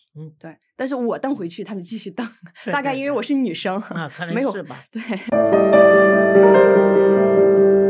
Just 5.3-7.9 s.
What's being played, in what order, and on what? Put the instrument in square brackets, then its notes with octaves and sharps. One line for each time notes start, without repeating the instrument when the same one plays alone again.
[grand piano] A2 D5
G3 D#5
A2 D5
G3
A2
G3
A#4
G3 C5
G3
G3
A2
G3
G3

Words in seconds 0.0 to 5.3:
嗯，对。但是我瞪回去，他就继续瞪。大概因为我是女生啊， 可能是吧。对。